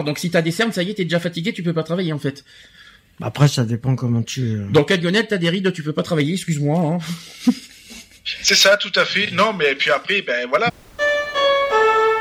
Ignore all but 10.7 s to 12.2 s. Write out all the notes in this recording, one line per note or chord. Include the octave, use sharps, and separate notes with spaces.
D5
C#5
A4